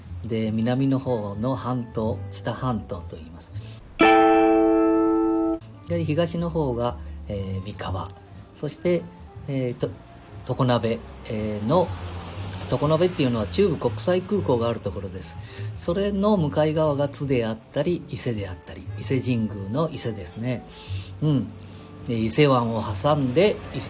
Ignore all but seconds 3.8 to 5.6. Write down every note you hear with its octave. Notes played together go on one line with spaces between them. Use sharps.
E4 A4 G5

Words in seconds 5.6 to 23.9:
で東の方が、え、三河。そして、えー、と常鍋、えー、の常鍋っていうのは中部国際空港があるところです。それの向かい側が津であったり伊勢であったり伊勢神宮の伊勢ですね。うん。で伊勢湾を挟んで